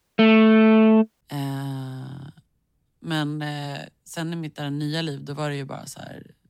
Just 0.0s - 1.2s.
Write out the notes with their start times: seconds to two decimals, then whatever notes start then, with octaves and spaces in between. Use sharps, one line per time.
0.19 A3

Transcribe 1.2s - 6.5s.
Eh, men eh, sen i mitt där nya liv, då var det ju bara så här,